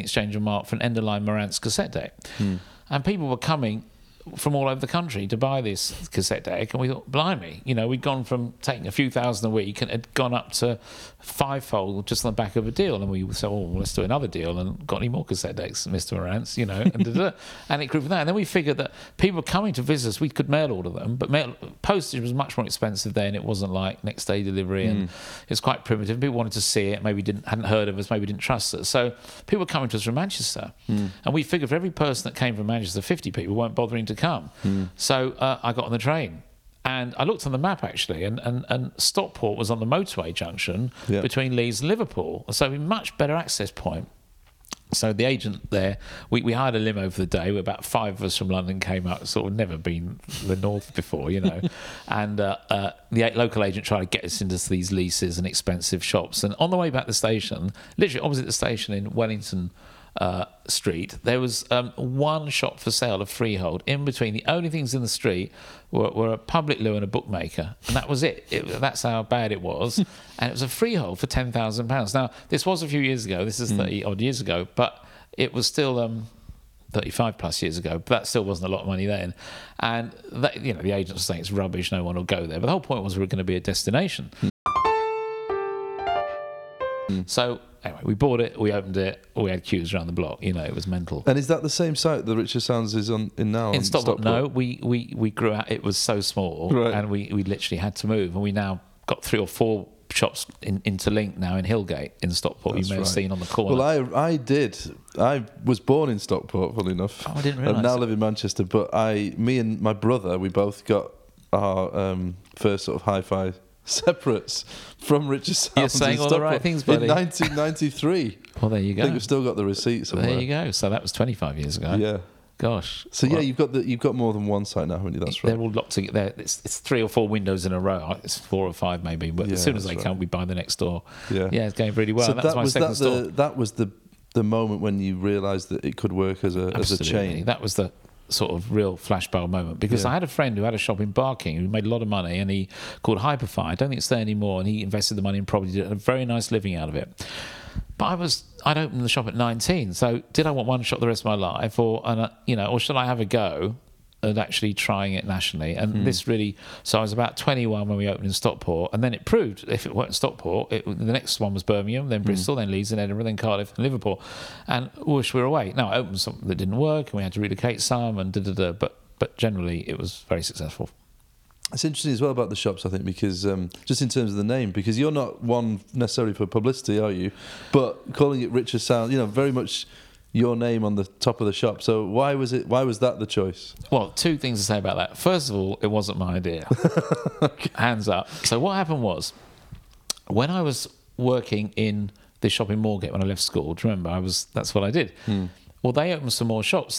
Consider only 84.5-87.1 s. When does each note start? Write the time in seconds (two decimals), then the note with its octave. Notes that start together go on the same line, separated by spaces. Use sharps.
84.66 D6
84.76 C6
84.85 A4 A5
85.50 G4 G5
85.99 G5
86.07 F5
86.16 D5
86.80 C5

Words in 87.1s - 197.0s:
So anyway, we bought it, we opened it, we had queues around the block. You know, it was mental. And is that the same site that Richer Sounds is on in now? In Stockport, no, we, we, we grew out. It was so small, Right. and we, we literally had to move. And we now got three or four shops in, interlinked now in Hillgate in Stockport. That's you may right. have seen on the corner. Well, I I did. I was born in Stockport, funny enough. Oh, I didn't realise now that. live in Manchester. But I, me and my brother, we both got our um, first sort of hi-fi separates from Richer Sounds. You're saying all the right things, buddy. In 1993. well, there you go. I think we've still got the receipt somewhere. There you go. So that was 25 years ago. Yeah. Gosh. So yeah, you've got the you've got more than one site now, haven't you? That's right. They're all locked together. It's, it's three or four windows in a row. It's four or five maybe. But Yeah, as soon as they right. come, we buy the next door. Yeah. Yeah, it's going really well. so that, was my was second that store. the that was the the moment when you realised that it could work as a as a chain. That was the sort of real flashbulb moment because Yeah. I had a friend who had a shop in Barking who made a lot of money and he called Hyperfi. I don't think it's there anymore. And he invested the money in property, did a very nice living out of it. But I was I'd opened the shop at 19. So did I want one shop the rest of my life, or and you know, or should I have a go? At actually trying it nationally, and this really. So I was about 21 when we opened in Stockport, and then it proved if it weren't Stockport, it, the next one was Birmingham, then Bristol, then Leeds, and Edinburgh, then Cardiff, and Liverpool, and whoosh, we we're away. Now I opened something that didn't work, and we had to relocate some, and da da da. But but generally, it was very successful. It's interesting as well about the shops, I think, because um, just in terms of the name, because you're not one necessarily for publicity, are you? But calling it Richer Sound, you know, very much your name on the top of the shop. So why was it? Why was that the choice? Well, two things to say about that. First of all, it wasn't my idea. Hands up. So what happened was, when I was working in the shop in Moorgate when I left school, do you remember? I was that's what I did. Hmm. Well, they opened some more shops.